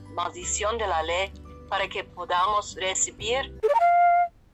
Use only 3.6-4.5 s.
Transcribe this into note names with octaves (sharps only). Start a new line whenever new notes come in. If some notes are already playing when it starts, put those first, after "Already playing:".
A4
D5
A#5
F5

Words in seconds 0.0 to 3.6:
maldición de la ley para que podamos recibir